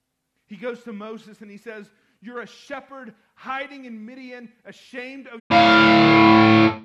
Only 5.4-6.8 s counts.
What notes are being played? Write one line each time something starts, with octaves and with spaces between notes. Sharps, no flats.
A2 F5